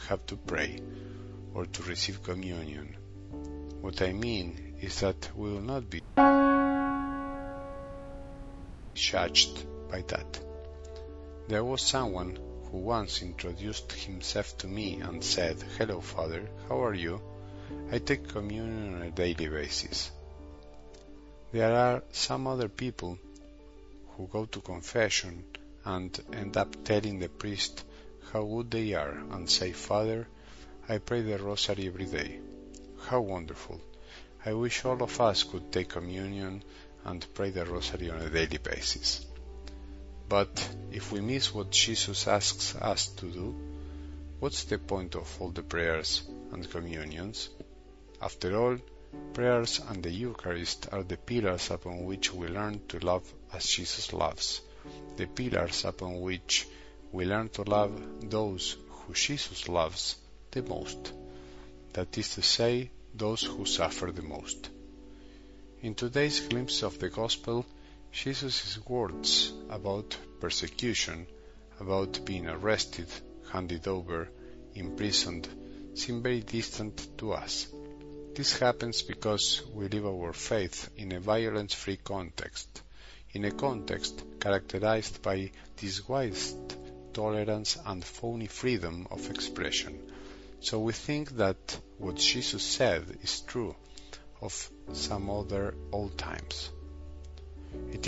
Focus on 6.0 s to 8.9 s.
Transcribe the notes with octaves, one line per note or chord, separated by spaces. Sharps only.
C#4 F#5 G#5 C#6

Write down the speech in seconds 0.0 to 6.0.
have to pray or to receive communion. What I mean is that we will not be